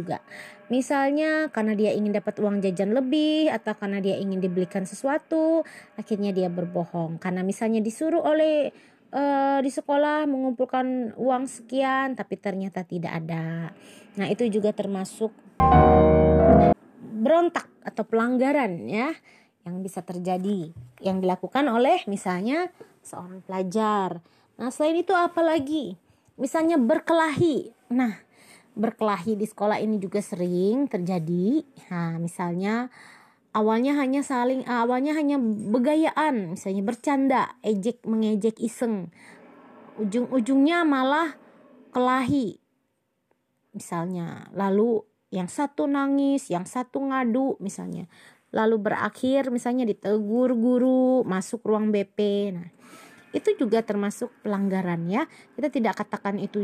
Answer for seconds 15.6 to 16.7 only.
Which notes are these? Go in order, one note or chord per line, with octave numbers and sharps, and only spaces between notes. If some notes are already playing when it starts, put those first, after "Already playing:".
Already playing: D#2 D#3 F#3 G5 C6
D#2 D#3 F#3 F#5
E5
C3 E3 G#3 F5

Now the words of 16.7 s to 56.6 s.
berontak atau pelanggaran ya yang bisa terjadi yang dilakukan oleh misalnya seorang pelajar. Nah, selain itu apa lagi? Misalnya berkelahi. Nah, berkelahi di sekolah ini juga sering terjadi. Nah, misalnya awalnya hanya saling awalnya hanya begayaan, misalnya bercanda, ejek mengejek iseng. Ujung-ujungnya malah kelahi. Misalnya, lalu yang satu nangis, yang satu ngadu misalnya. Lalu berakhir misalnya ditegur guru, masuk ruang BP. Nah, itu juga termasuk pelanggaran ya. Kita tidak katakan itu